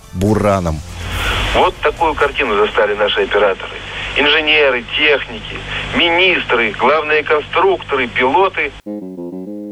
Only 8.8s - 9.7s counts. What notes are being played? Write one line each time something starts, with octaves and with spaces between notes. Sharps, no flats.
G#2
F#2
F2
F#2
G#2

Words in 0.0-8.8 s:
«Бураном». Вот такую картину застали наши операторы. Инженеры, техники, министры, главные конструкторы, пилоты